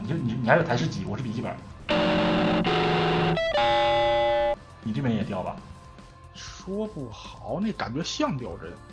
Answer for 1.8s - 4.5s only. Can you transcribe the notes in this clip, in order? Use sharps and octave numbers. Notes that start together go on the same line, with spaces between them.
F3 F#3 A3 D#4 D5
E3 F4 F#4 G#4 A4
E5
D5 G#5